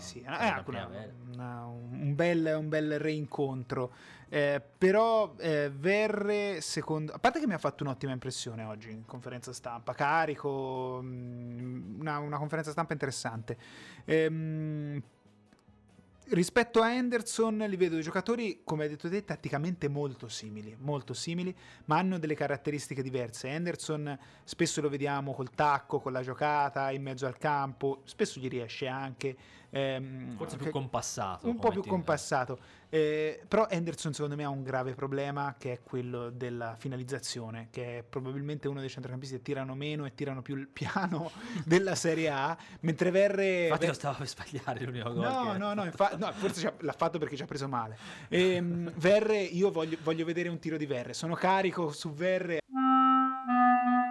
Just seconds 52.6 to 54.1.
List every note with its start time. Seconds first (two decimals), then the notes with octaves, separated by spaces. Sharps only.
52.71 C4
53.46 B3
53.85 B3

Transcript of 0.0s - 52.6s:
Sì, sì, è eh, una, una, un, bel, un, bel, reincontro. Eh, però eh, Verre, secondo... A parte che mi ha fatto un'ottima impressione oggi in conferenza stampa, carico, mm, una, una conferenza stampa interessante. Ehm, Rispetto a Henderson li vedo giocatori, come hai detto te, tatticamente molto simili, molto simili, ma hanno delle caratteristiche diverse. Henderson spesso lo vediamo col tacco, con la giocata, in mezzo al campo, spesso gli riesce anche. Ehm, Forse più compassato. Un po' più compassato. Eh, però Henderson secondo me ha un grave problema che è quello della finalizzazione, che è probabilmente uno dei centrocampisti che tirano meno e tirano più il piano della Serie A, mentre Verre... Infatti Ver... lo stava per sbagliare l'unico gol. No, no, no, infa... no, forse l'ha fatto perché ci ha preso male. E, um, Verre, io voglio, voglio, vedere un tiro di Verre, sono carico su Verre